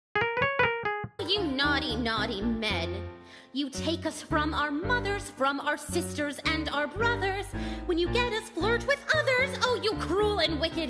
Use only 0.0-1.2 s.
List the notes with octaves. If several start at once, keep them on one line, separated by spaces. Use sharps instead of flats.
G#4
A#4
B4
C#5
B4
A#4
G#4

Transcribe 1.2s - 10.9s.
you naughty, naughty men. You take us from our mothers, from our sisters and our brothers. When you get us flirt with others, oh, you cruel and wicked